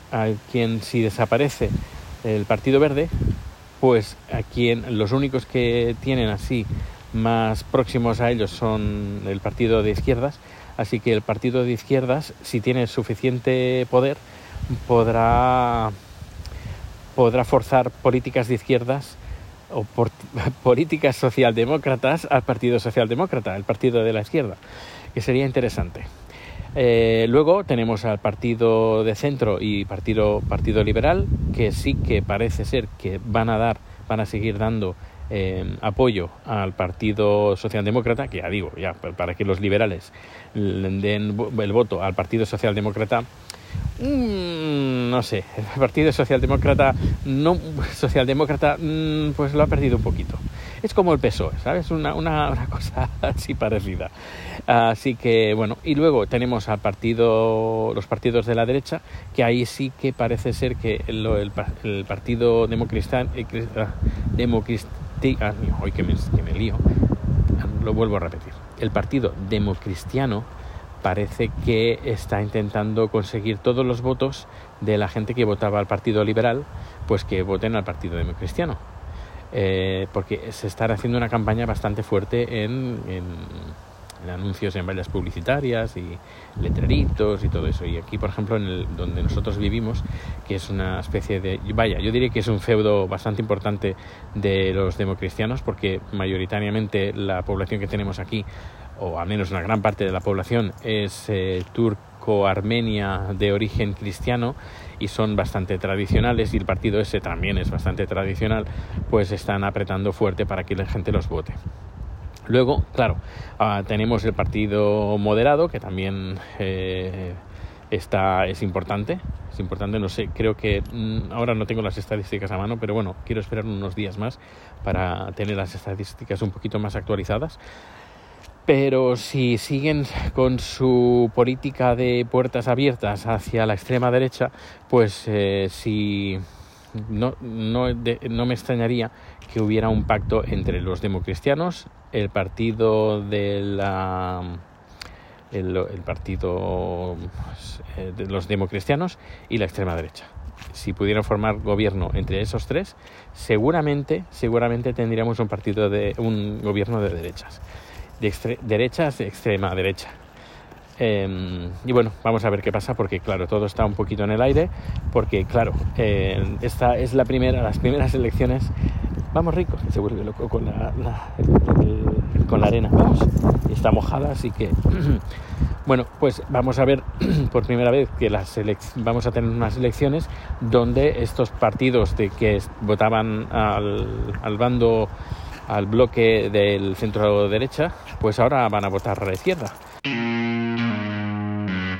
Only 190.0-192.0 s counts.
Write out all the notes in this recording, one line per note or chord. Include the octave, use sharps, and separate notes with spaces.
C#3
A#2
A#2
G#2
F#2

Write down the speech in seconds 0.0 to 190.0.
a quien si desaparece el Partido Verde, pues a quien los únicos que tienen así más próximos a ellos son el partido de izquierdas, así que el partido de izquierdas, si tiene suficiente poder, podrá, podrá forzar políticas de izquierdas o políticas socialdemócratas al partido socialdemócrata, el partido de la izquierda, que sería interesante. Eh, luego tenemos al partido de centro y partido, partido liberal, que sí que parece ser que van a dar, van a seguir dando eh, apoyo al Partido Socialdemócrata, que ya digo, ya para que los liberales den el voto al Partido Socialdemócrata, Mm, no sé, el Partido Socialdemócrata, no, Socialdemócrata, mm, pues lo ha perdido un poquito. Es como el PSOE, ¿sabes? Una, una, cosa así parecida. Así que, bueno, y luego tenemos al partido, los partidos de la derecha, que ahí sí que parece ser que el, el, Partido Democristiano, eh, ah, ah, que me, que me lío, lo vuelvo a repetir. El Partido Democristiano parece que está intentando conseguir todos los votos de la gente que votaba al Partido Liberal, pues que voten al Partido Democristiano. Eh, porque se está haciendo una campaña bastante fuerte en, anuncios en vallas publicitarias y letreritos y todo eso. Y aquí, por ejemplo, en el, donde nosotros vivimos, que es una especie de... Vaya, yo diría que es un feudo bastante importante de los democristianos, porque mayoritariamente la población que tenemos aquí o al menos una gran parte de la población, es eh, turco-armenia de origen cristiano y son bastante tradicionales y el partido ese también es bastante tradicional, pues están apretando fuerte para que la gente los vote. Luego, claro, ah, tenemos el partido moderado, que también eh, está, es importante. Es importante, no sé, creo que mm, ahora no tengo las estadísticas a mano, pero bueno, quiero esperar unos días más para tener las estadísticas un poquito más actualizadas pero si siguen con su política de puertas abiertas hacia la extrema derecha, pues eh, no, no, no, me extrañaría que hubiera un pacto entre los democristianos, el partido de la el, partido eh, de los democristianos y la extrema derecha. Si pudieran formar gobierno entre esos tres, seguramente, seguramente tendríamos un partido de un gobierno de derechas de derecha de extrema derecha. Em, y bueno, vamos a ver qué pasa porque claro, todo está un poquito en el aire porque claro, eh, esta es la primera, las primeras elecciones. Vamos ricos, se vuelve loco con la, con la arena, vamos, está mojada, así que bueno, pues vamos a ver por primera vez que las vamos a tener unas elecciones donde estos partidos de que votaban al, al bando al bloque del centro derecha, pues ahora van a votar a la izquierda.